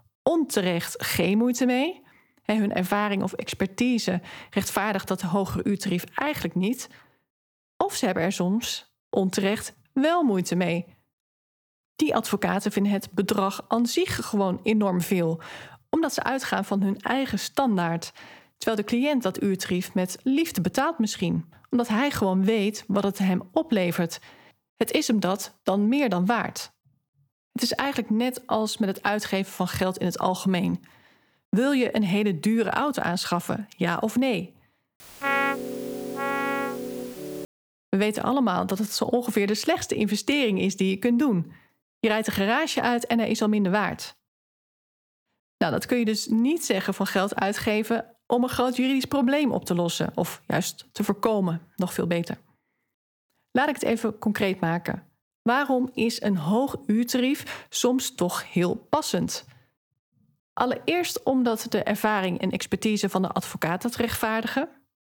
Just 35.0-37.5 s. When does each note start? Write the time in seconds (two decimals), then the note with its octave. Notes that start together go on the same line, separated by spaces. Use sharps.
35.22 C#3 F#3 B3 C#4
36.17 C#4
37.12 D3 F#3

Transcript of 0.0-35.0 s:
onterecht geen moeite mee. hun ervaring of expertise rechtvaardigt dat hogere uurtarief eigenlijk niet. Of ze hebben er soms onterecht wel moeite mee. Die advocaten vinden het bedrag aan zich gewoon enorm veel, omdat ze uitgaan van hun eigen standaard. Terwijl de cliënt dat uurtarief met liefde betaalt misschien, omdat hij gewoon weet wat het hem oplevert. Het is hem dat dan meer dan waard. Het is eigenlijk net als met het uitgeven van geld in het algemeen. Wil je een hele dure auto aanschaffen, ja of nee?